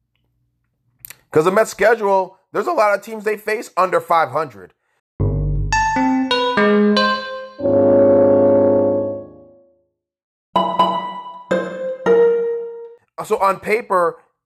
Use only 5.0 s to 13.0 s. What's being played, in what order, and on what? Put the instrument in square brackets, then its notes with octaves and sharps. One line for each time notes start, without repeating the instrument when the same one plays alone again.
[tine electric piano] G1
A5
C4
B4
G#3
C5
[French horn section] D#2 G#2 C4 D4 F4 C#5
[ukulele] B5
B5
C5
A#4